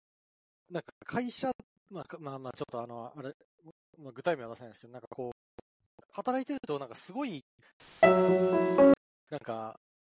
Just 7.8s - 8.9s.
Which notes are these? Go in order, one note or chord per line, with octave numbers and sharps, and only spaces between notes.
F#3 E5
F#3
E4
C#4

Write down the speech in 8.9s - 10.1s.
なんか、